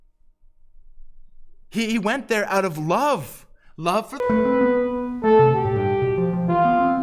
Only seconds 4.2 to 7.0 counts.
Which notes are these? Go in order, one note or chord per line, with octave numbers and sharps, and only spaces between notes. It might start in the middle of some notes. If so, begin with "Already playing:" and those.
Already playing: B4
A3
C4
B3
A3 A4
C3
B2 G4
A2
G2
B2
F3
F3
E3 F4
B3
C4